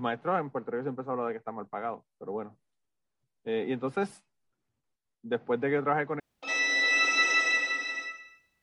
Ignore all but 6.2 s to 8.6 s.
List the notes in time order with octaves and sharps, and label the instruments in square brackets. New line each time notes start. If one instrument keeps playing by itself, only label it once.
[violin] E6 B6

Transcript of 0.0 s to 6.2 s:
maestros en Puerto Rico siempre se habla de que están mal pagados, pero bueno. Eh, y entonces, después de que trabajé con